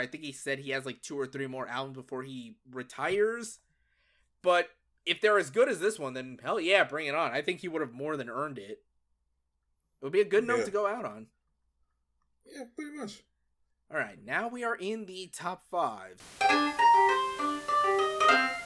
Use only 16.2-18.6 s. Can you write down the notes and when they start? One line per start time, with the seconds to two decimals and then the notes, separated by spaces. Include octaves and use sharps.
16.41 G5
16.49 D4 G#5
16.79 A#5
16.94 G4
17.09 C5
17.39 D4 D5
17.68 D5
17.84 G4
17.99 D#5
18.20 D#5
18.28 C4 F5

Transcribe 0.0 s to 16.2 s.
I think he said he has like two or three more albums before he retires. But if they're as good as this one, then hell yeah, bring it on. I think he would have more than earned it. It would be a good note to go out on. Yeah, pretty much. All right, now we are in the top five.